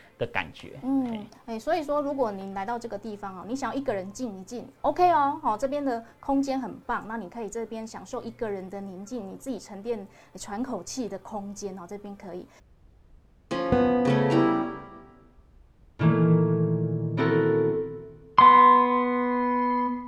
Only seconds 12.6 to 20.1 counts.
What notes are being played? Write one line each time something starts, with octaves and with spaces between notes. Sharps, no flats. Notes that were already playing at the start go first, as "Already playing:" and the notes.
F3 C#4
B3
C#3 A3 C#4
G3 E4 A#5
A#2 D#3 E3 A3 A#3
B3 C4 E4 F#4 A4 A#4
B3 C6